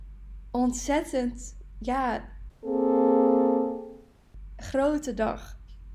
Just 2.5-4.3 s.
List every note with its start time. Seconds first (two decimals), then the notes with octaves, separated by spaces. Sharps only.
2.64 A#3 C4 G#4 A4